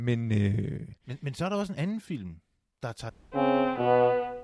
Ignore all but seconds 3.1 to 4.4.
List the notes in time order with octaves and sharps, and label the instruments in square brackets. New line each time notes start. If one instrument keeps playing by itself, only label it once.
[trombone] C#3 [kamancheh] C4
[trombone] B2 [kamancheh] B3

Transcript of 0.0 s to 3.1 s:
men øh, Men, men så er der også en anden film, der tager